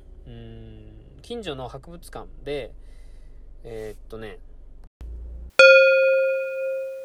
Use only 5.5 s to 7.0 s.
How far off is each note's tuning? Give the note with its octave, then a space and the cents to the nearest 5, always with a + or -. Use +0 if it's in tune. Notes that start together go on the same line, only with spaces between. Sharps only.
C5 +30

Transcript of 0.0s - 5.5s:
うーん、近所の博物館で、えーっとね、